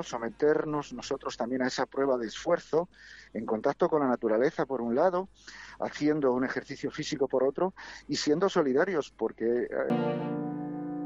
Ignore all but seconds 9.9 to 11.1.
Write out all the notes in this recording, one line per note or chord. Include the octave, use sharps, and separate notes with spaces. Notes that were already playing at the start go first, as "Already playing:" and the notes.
Already playing: D3 F3 A#3 B3 D4